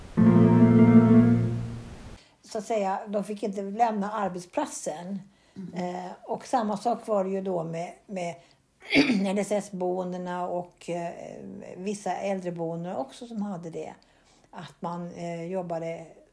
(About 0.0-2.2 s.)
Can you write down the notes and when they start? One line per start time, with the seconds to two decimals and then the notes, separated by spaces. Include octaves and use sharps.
0.17 A#2 F3 A3
0.26 A#3
0.35 A3
0.44 A#3
0.53 A3
0.62 A#3
0.71 A3
0.79 A#3
0.88 A3
0.97 A#3
1.05 A3
1.14 A#3